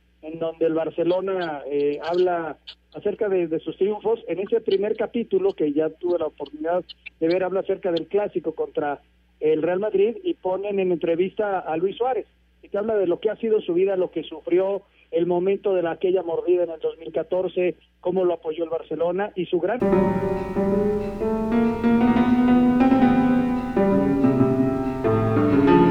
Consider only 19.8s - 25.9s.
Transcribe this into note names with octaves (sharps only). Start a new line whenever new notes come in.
G3
F#3
G3
G#3
A3
A#3
A#3
B3
A#3
B3
B3
C4
C4
B3
G3
C#3
C#3
C3
C3
A2
G2
C#3
F3